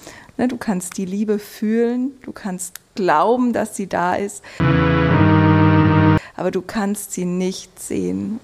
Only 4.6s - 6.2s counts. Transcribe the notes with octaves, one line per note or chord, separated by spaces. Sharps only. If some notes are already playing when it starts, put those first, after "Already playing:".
Already playing: E2 C#3 E3
G2 D#3
G2 D#3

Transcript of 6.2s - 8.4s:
aber du kannst sie nicht sehen.